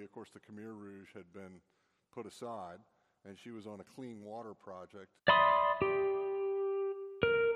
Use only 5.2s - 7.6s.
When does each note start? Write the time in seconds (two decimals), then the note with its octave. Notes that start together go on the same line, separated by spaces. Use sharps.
5.28 D5 E5 B5 C6 D#6
5.82 G4
7.23 A#4